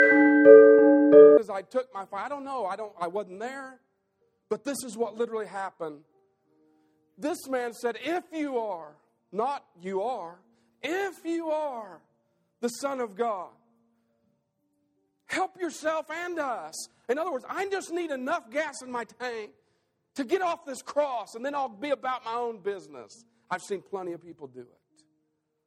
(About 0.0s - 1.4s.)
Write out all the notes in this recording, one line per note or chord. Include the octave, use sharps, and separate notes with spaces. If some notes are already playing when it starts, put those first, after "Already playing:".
Already playing: D4 A4 C#5 G6 B6
D4
A4 C#5
D4
A4 D5